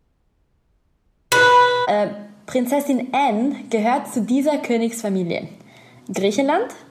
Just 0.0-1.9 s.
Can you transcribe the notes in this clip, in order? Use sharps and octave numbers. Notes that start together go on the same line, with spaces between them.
B4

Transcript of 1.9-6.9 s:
äh, Prinzessin Anne gehört zu dieser Königsfamilie. Griechenland,